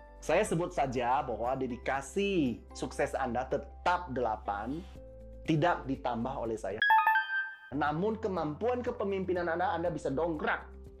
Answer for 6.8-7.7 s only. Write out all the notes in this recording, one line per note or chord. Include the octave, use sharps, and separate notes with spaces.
G#6
A5
D#6
A5
G6